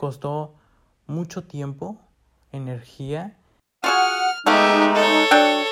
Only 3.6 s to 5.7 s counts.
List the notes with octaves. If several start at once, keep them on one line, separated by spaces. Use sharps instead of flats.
F4 F#4 G#4 F#5 F6
G#3 A3 B3 D#4 G4 E5 F5
A4 C#5
F#3 D4 G5